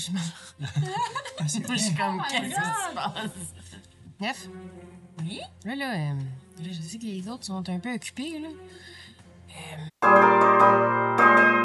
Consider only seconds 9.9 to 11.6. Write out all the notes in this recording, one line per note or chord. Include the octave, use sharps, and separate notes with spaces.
A#2 G3 G#4 C5
C5
A#4 D5
C5 D#5
A#2 G3 C5 D#5
A#2 G#3 C5 D#5
C5 D#5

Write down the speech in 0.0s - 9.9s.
que je me. je suis comme, qu'est-ce qui se passe? Nef? Oui? Là, là, euh, là, je sais que les autres sont un peu occupés, là. Euh,